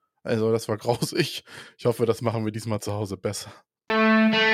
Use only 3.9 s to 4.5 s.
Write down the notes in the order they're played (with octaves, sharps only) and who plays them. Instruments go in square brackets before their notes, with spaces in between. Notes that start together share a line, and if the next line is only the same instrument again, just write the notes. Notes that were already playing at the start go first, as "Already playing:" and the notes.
Already playing: [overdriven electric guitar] A3
A3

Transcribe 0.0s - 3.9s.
Also das war grausig. Ich hoffe, das machen wir diesmal zu Hause besser.